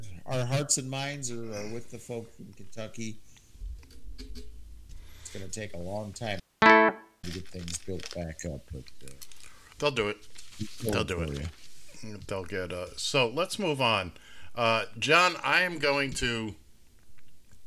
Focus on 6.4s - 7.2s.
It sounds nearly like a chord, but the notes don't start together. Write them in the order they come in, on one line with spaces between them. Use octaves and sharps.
A3 E4 A4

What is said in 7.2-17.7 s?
to get things built back up, but uh, they'll do it. They'll do it. You. They'll get. Uh, so let's move on. Uh, John, I am going to.